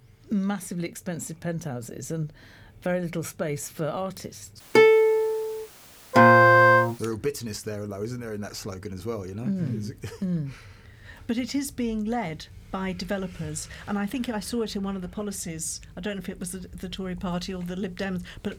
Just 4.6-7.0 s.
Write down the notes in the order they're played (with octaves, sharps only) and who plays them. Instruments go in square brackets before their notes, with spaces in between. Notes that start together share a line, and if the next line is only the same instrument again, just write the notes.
[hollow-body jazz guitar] A4
[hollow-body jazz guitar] A#2 [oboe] C5